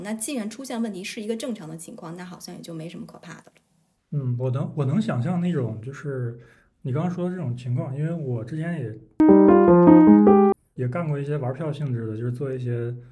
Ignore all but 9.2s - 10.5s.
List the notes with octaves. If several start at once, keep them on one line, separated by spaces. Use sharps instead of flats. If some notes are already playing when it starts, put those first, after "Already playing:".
Already playing: D#4
G3
F4
F3
D#4
G#3
G4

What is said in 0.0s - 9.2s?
那既然出现问题是一个正常的情况，那好像也就没什么可怕的了。嗯，我能我能想象那种就是你刚刚说的这种情况，因为我之前也